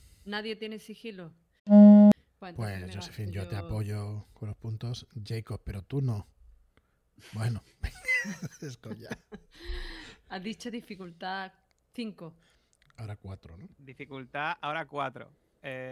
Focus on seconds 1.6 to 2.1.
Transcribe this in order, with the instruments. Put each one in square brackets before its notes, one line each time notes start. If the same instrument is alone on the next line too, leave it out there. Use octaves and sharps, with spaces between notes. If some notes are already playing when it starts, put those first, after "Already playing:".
[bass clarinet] G#3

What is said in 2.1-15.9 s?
Pues, Pues, gasto yo te apoyo con los puntos. Jacob, pero tú no. Bueno, es coña. Has dicho dificultad 5. Ahora cuatro, ¿no? Dificultad ahora 4.